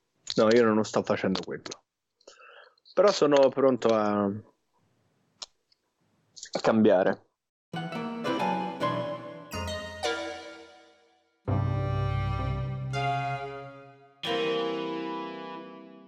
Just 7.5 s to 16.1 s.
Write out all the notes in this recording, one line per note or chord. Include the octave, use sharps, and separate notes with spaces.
E3 F#5
A#3 E5
C4 E4 G4 B4 C5 D5
F#3 F5 G#5 A5
B1 E3 D4 C#5 C6
F2 G#3 A#5 D#7
D#5
E4 A#4 D5 F#5
B1 G2 C3 G3
C3
C#3 F5
E3 G3 A#3 C4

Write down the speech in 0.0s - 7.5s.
No, io non sto facendo quello. Però sono pronto a, a cambiare.